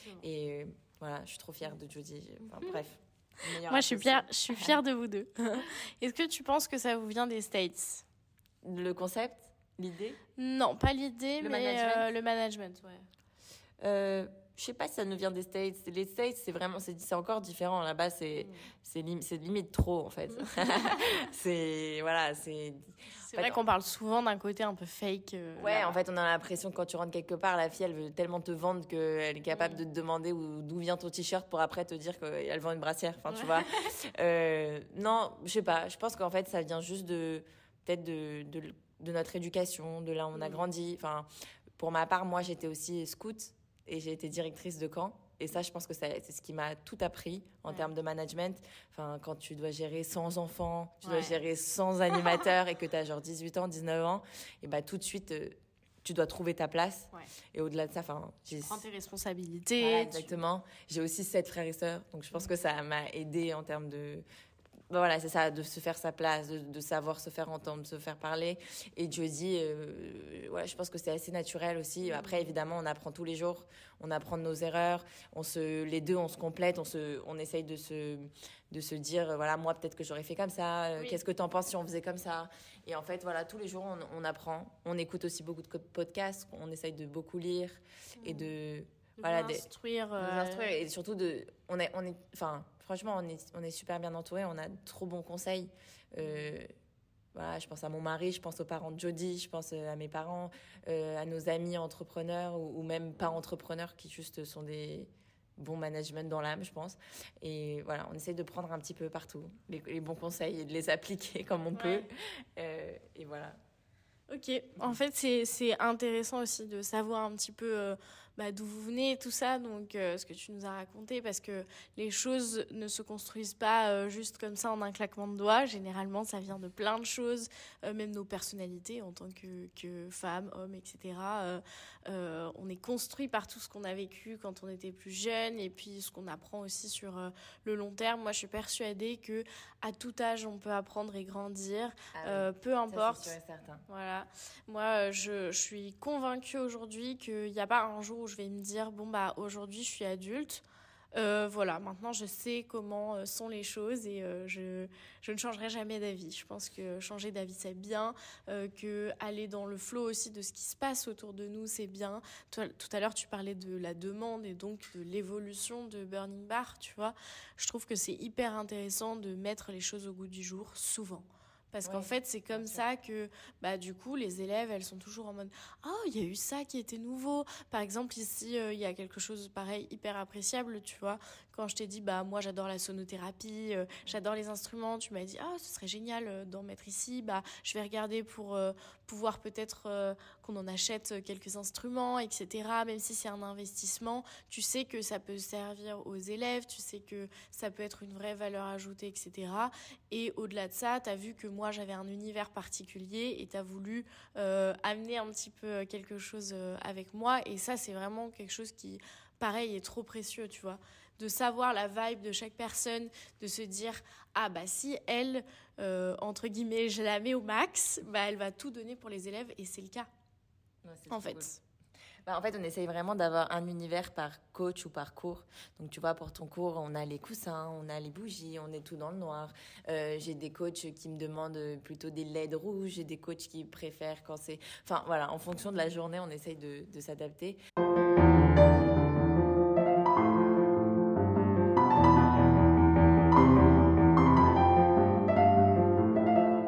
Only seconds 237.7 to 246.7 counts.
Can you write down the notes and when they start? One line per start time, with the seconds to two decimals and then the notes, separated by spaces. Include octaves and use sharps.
237.77 F3 C5
237.96 F3
238.17 E2
238.36 D3
238.57 E2 D5
238.76 E2
238.96 D3
239.16 E2
239.36 F3
239.57 F3
239.76 F3 E5
239.86 F5
239.96 F3
240.06 B5
240.17 A2 C6
240.37 F3
240.57 F3
240.76 A2
240.97 F3
241.16 G2
241.36 G2
241.56 F3
241.76 B2 B5
241.90 A5
241.97 E2
242.04 B5
242.16 B2
242.37 E2
242.57 E2
242.77 E2
242.96 E2
243.17 E2
243.32 B5
243.36 C3 C6
243.56 E2
243.77 E2
243.97 E2
244.17 C3 C6
244.26 B5
244.37 F2 B5
244.46 A5
244.56 F3 G5
244.76 F3
244.97 G2
245.17 G2
245.28 E5
245.36 G2 F5
245.57 G2
245.76 F3
245.97 A2
246.16 A2 E5
246.26 F5
246.36 F3 E5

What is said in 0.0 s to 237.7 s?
Et voilà, je suis trop fière de Judy. Enfin, bref. Moi, je suis, fière, je suis fière de vous deux. Est-ce que tu penses que ça vous vient des States? Le concept? L'idée? Non, pas l'idée, mais management? Euh, le management, ouais. Euh, je sais pas si ça nous vient des States. Les States, c'est vraiment, c'est encore différent. Là-bas, c'est, mm. c'est, limite trop, en fait. Mm. c'est, voilà, c'est. C'est vrai qu'on parle souvent d'un côté un peu fake. Euh, ouais, en fait, on a l'impression que quand tu rentres quelque part, la fille, elle veut tellement te vendre qu'elle est capable mm. de te demander d'où vient ton t-shirt pour après te dire qu'elle vend une brassière. Enfin, tu vois. Euh, non, je sais pas. Je pense qu'en fait, ça vient juste de, peut-être de, de, de, notre éducation, de là où on a grandi. Enfin, pour ma part, moi, j'étais aussi scout et j'ai été directrice de camp. Et ça, je pense que c'est ce qui m'a tout appris en termes de management. Enfin, quand tu dois gérer 100 enfants, tu dois gérer 100 animateurs et que tu as genre 18 ans, 19 ans, et bah tout de suite, euh, tu dois trouver ta place. Et au-delà de ça, enfin, j'ai. Prends tes responsabilités. exactement. J'ai aussi sept frères et sœurs, donc je pense que ça m'a aidé en termes de voilà, c'est ça, de se faire sa place, de, savoir se faire entendre, de se faire parler. Et Jodie, euh, ouais, je pense que c'est assez naturel aussi. Après, évidemment, on apprend tous les jours, on apprend de nos erreurs, on se, les deux, on se complète, on se, on essaye de se, de se dire, voilà, moi peut-être que j'aurais fait comme ça. Euh, qu'est-ce que tu en penses si on faisait comme ça? Et en fait, voilà, tous les jours, on, on, apprend. On écoute aussi beaucoup de podcasts, on essaye de beaucoup lire et de voilà, d'instruire, euh, et surtout de, on est, on est, enfin, franchement, on est, on est super bien entouré, on a trop bons conseils. Euh, voilà, je pense à mon mari, je pense aux parents de Jody, je pense euh, à mes parents, à nos amis entrepreneurs ou, même pas entrepreneurs qui juste sont des bons management dans l'âme, je pense. Et voilà, on essaie de prendre un petit peu partout les, bons conseils et de les appliquer comme on peut. et voilà. Ok, en fait c'est intéressant aussi de savoir un petit peu euh, bah, d'où vous venez, tout ça, donc euh, ce que tu nous as raconté, parce que les choses ne se construisent pas euh, juste comme ça en un claquement de doigts. Généralement, ça vient de plein de choses, même nos personnalités en tant que, que femmes, hommes, etc. on est construit par tout ce qu'on a vécu quand on était plus jeune, et puis ce qu'on apprend aussi sur le long terme. Moi, je suis persuadée que à tout âge, on peut apprendre et grandir, ah peu importe. Ça, certain. Voilà. Moi, je, je suis convaincue aujourd'hui qu'il n'y a pas un jour où je vais me dire bon bah aujourd'hui je suis adulte. Euh, voilà, maintenant je sais comment euh, sont les choses et euh, je, ne changerai jamais d'avis. Je pense que changer d'avis c'est bien, que aller dans le flot aussi de ce qui se passe autour de nous c'est bien. Tout à l'heure tu parlais de la demande et donc de l'évolution de Burning Bar, tu vois. Je trouve que c'est hyper intéressant de mettre les choses au goût du jour souvent. Parce qu'en fait, c'est comme ça que, bah, du coup, les élèves, elles sont toujours en mode Oh, il y a eu ça qui était nouveau. Par exemple, ici, euh, il y a quelque chose pareil, hyper appréciable, tu vois. Quand je t'ai dit, bah, moi, j'adore la sonothérapie, euh, j'adore les instruments, tu m'as dit Ah, ce serait génial euh, d'en mettre ici. Bah, je vais regarder pour pouvoir peut-être qu'on en achète quelques instruments, etc. Même si c'est un investissement, tu sais que ça peut servir aux élèves, tu sais que ça peut être une vraie valeur ajoutée, etc. Et au-delà de ça, tu as vu que moi j'avais un univers particulier et tu as voulu euh, amener un petit peu euh, quelque chose euh, avec moi. Et ça, c'est vraiment quelque chose qui, pareil, est trop précieux, tu vois. De savoir la vibe de chaque personne, de se dire, ah bah si elle, entre guillemets, je la mets au max, bah elle va tout donner pour les élèves et c'est le cas. en fait. Bah, en fait, on essaye vraiment d'avoir un univers par coach ou par cours. Donc, tu vois, pour ton cours, on a les coussins, on a les bougies, on est tout dans le noir. Euh, j'ai des coachs qui me demandent plutôt des LED rouges, j'ai des coachs qui préfèrent quand c'est... Enfin, voilà, en fonction de la journée, on essaye de, s'adapter.